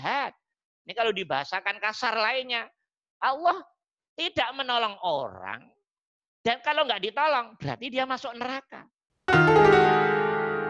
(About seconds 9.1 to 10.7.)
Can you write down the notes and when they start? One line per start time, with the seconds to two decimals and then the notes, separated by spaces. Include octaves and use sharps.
9.28 F#4
9.33 D#3 F4
9.47 A4
9.56 G#3 G#4
9.65 G4
9.72 F#4
9.85 G#3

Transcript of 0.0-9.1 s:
had. Ini kalau dibahasakan kasar lainnya, Allah tidak menolong orang dan kalau nggak ditolong, berarti dia masuk neraka.